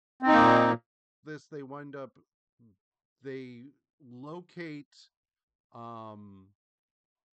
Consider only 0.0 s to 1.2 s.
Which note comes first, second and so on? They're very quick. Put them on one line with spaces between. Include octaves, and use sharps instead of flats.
C4 D#4 A#3 A#2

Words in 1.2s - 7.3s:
this, they wind up, they locate, um,